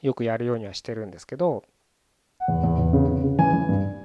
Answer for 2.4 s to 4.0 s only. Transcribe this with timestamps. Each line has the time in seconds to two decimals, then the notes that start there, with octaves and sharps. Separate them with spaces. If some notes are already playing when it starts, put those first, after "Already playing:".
Already playing: F#5
2.48 E2
2.64 E2
2.79 E2
2.93 C#3
3.08 C#3
3.24 C#3
3.39 E3 G#5
3.53 E3
3.69 G2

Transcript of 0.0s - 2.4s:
よくやるようにはしてるんですけど。